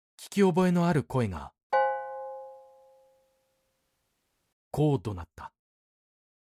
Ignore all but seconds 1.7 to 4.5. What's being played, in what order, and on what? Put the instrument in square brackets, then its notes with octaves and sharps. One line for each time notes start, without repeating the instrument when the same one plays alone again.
[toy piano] C5 F5 G#5 C6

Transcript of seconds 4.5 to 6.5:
こう怒鳴った。